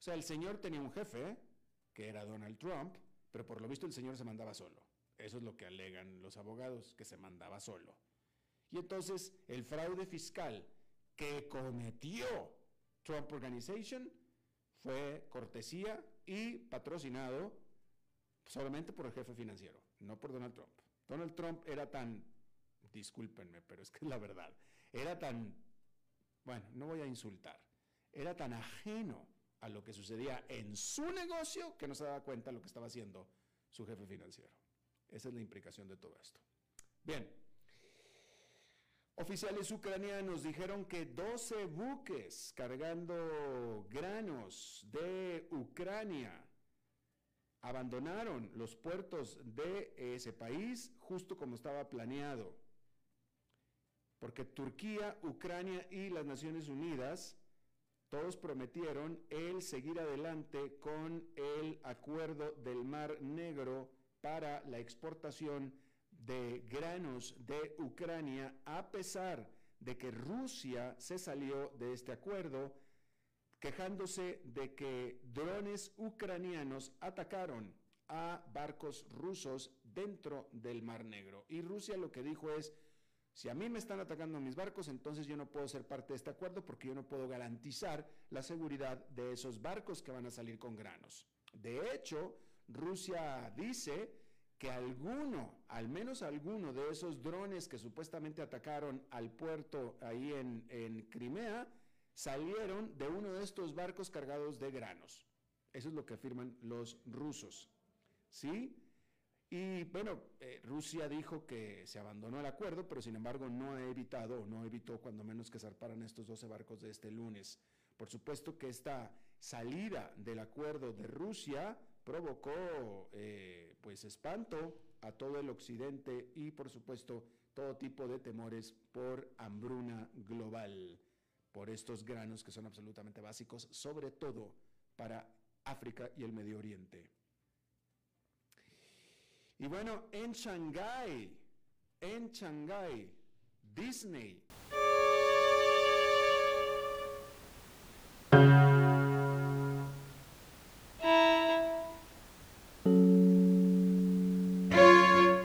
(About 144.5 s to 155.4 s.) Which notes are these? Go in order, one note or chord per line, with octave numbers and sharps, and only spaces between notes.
G#4 C#5 D5
C#3 F#4 G6
E4 A#5
F#3 C#4 A4
F4 C#5